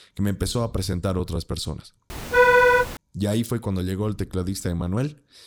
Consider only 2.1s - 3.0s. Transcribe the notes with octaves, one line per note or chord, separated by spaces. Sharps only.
B4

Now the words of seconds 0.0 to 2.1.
que me empezó a presentar otras personas.